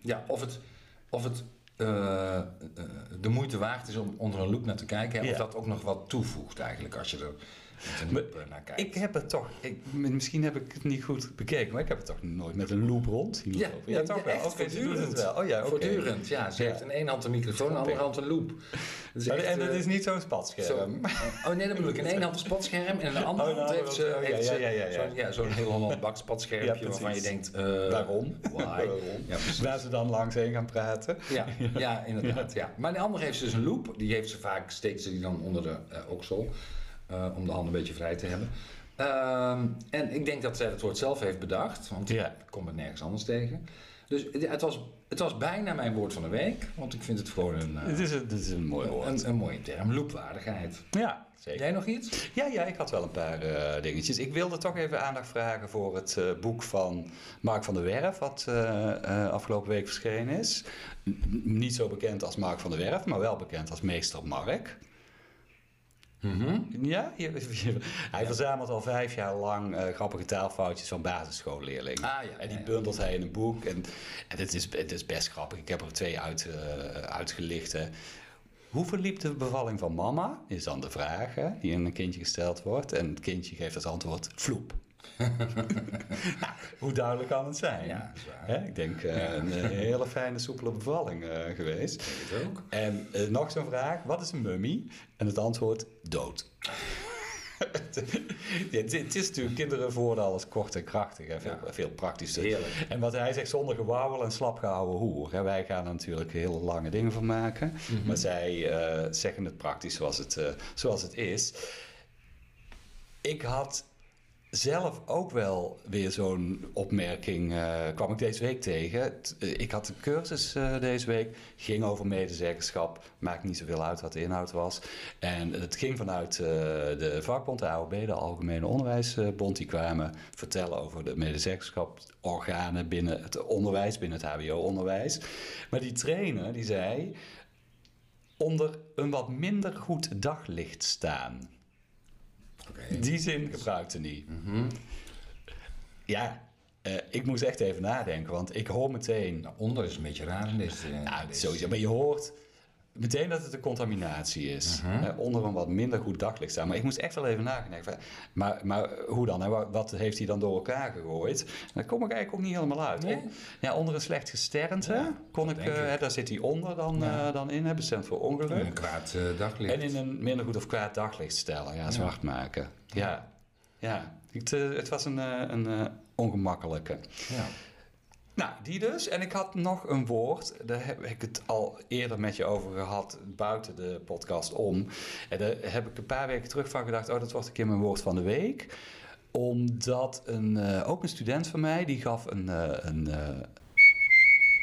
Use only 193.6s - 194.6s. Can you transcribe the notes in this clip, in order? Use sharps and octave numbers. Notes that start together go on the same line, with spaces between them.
C#7
C#7
C7
C#7
C#7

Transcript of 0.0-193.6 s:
Ja, of het, of het eh, eh, de moeite waard is om onder een loop naar te kijken. Hè, Ja. Of dat ook nog wat toevoegt eigenlijk, als je er loop eh. Ik heb het toch, ik, misschien heb ik het niet goed bekeken, maar ik heb het toch nooit met een loop rond zien Ja, lopen. ja, toch wel. echt ze doet het voortdurend. wel. Oh ja. Voortdurend, ja. Ze Ja. heeft in één hand een microfoon, in de andere hand een loop. Dat echt, en dat eh, is niet zo'n Zo, spatscherm. oh nee, dat bedoel ik. In één hand een spatscherm en in de andere Oh, nou, hand heeft ze, oh, heeft ze zo'n ja, zo'n heel Holland bak spatschermpje Ja, precies. waarvan je denkt... eh, Waarom? Why? Waar ze dan langs heen gaan praten. Ja, ja, inderdaad. Ja. Maar de andere heeft ze dus een loop. Die heeft ze vaak, steekt ze die dan onder de oksel. Eh, om de hand een beetje vrij te hebben. Ehm, en ik denk dat zij het woord zelf heeft bedacht. Want Ja. ik kom het nergens anders tegen. Dus het was, het was bijna mijn woord van de week. Want ik vind het gewoon een, eh, Het is een, het is een mooi woord. een, een mooie term. Loopwaardigheid. Ja, zeker. Jij nog iets? Ja, ja, ik had wel een paar eh, dingetjes. Ik wilde toch even aandacht vragen voor het boek van Mark van der Werf, wat afgelopen week verschenen is. N- niet zo bekend als Mark van der Werf, maar wel bekend als Meester Mark. Ja, je- je- hij verzamelt al vijf jaar lang eh, grappige taalfoutjes van basisschoolleerlingen. Ah, ja, en die ja, ja. bundelt hij in een boek. En, en het, is, het is best grappig. Ik heb er twee uit, eh, uitgelicht. hè. Hoe verliep de bevalling van mama? Is dan de vraag hè, die aan een kindje gesteld wordt. En het kindje geeft als antwoord vloep. nou, hoe duidelijk kan het zijn? Ja, ik denk eh, een hele fijne, soepele bevalling eh, geweest. Ook. En eh, nog zo'n vraag: wat is een mummie? En het antwoord: dood. Het, het is natuurlijk kinderen voorden alles kort en krachtig en veel, Ja. veel praktischer. Heerlijk. En wat hij zegt, zonder gewauwel en slap gehouden hoer. Hè, wij gaan er natuurlijk hele lange dingen van maken. Mhm. Maar zij zeggen het praktisch zoals het, zoals het is. Ik had zelf ook wel weer zo'n opmerking eh, kwam ik deze week tegen. Eh, ik had een cursus eh, deze week, ging over medezeggenschap. Maakt niet zoveel uit wat de inhoud was. En het ging vanuit de vakbond, de AOB, de Algemene Onderwijsbond. Die kwamen vertellen over de medezeggenschapsorganen binnen het onderwijs, binnen het HBO-onderwijs. Maar die trainer die zei onder een wat minder goed daglicht staan. Die zin gebruikte niet. Ja, eh, ik moest echt even nadenken, want ik hoor meteen. Nou, onder is een beetje raar in deze... Nou, deze- sowieso, maar je hoort meteen dat het een contaminatie is. Mhm. Onder een wat minder goed daglicht staan. Maar ik moest echt wel even nadenken. van, Maar, maar hoe dan? hè? Wat, heeft hij dan door elkaar gegooid? En daar kom ik eigenlijk ook niet helemaal uit. Nee? On- ja, onder een slecht gesternte Ja, kon ik, eh, ik. daar zit hij onder dan, Ja. eh, dan in, hè, bestemd voor ongeluk. Een kwaad eh, daglicht. En in een minder goed of kwaad daglicht stellen, ja, zwart maken. Ja, ja. Het, het was een, een ongemakkelijke. Ja. Nou, die dus. En ik had nog een woord, daar heb ik het al eerder met je over gehad, buiten de podcast om. En daar heb ik een paar weken terug van gedacht, oh, dat wordt een keer mijn woord van de week omdat een, eh, ook een student van mij, die gaf een, eh, een, eh,